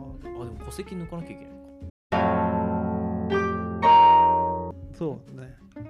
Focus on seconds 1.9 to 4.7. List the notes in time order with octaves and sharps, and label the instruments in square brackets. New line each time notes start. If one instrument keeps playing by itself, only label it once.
[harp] F2 A2 F#3 A3 F4 F5
G4 G5 D6
D#4 A#4 C#5 G5 A#5 C#6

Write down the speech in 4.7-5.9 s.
あそうね。